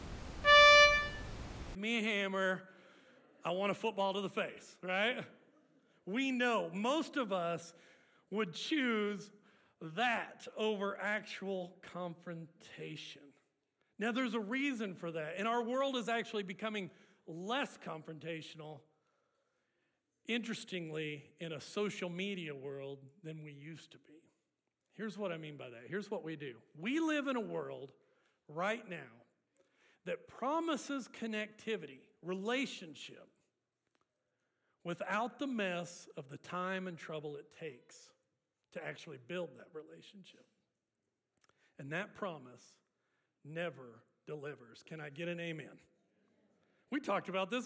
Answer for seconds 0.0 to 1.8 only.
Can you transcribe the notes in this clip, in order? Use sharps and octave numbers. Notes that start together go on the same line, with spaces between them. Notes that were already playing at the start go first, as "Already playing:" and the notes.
D5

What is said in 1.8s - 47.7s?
me a hammer. I want a football to the face, right? we know most of us would choose that over actual confrontation. Now, there's a reason for that, and our world is actually becoming less confrontational, interestingly, in a social media world than we used to be. Here's what I mean by that. Here's what we do we live in a world right now that promises connectivity, relationship, without the mess of the time and trouble it takes to actually build that relationship. And that promise never delivers. Can I get an amen? We talked about this